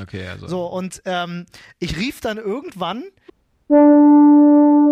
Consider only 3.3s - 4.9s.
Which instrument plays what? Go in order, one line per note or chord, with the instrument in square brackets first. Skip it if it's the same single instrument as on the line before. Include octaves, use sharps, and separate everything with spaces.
[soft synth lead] D4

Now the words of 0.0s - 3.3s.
Ah, Okay, also. So, und ähm, ich rief dann irgendwann,